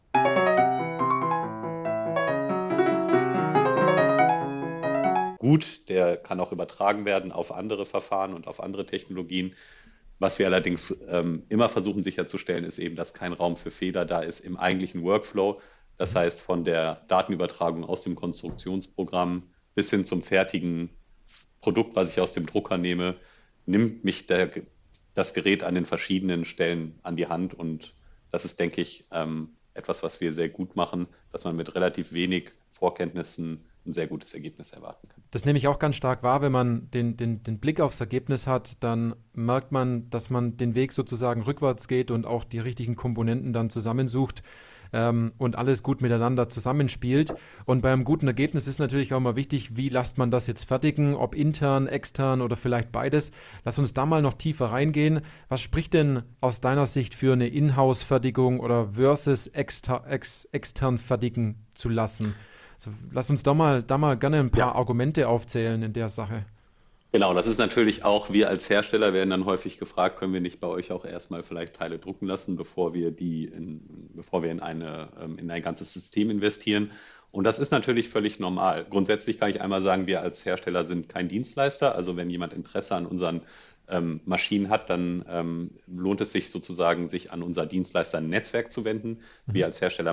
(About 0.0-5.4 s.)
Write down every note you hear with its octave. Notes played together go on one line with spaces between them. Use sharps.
C3 G#5
C#5
F#3 C#5
D#5
C3 F#5
E3
C3 C6
C#6
E3 C6
G#5
A2
E3
A2 E5
E3
C#5
C#3 D#5
F#3
C#3 E4
F#4
E4
F#3
E4
C3 F#4
D#3 F#3
C3 G#4
C5
D#3 F#3 C5
C#5
C#3 D#5
D#5
E3 F#5
G#5
C#3
E3
C#3 D#5
E5
F#3 F#5
G#5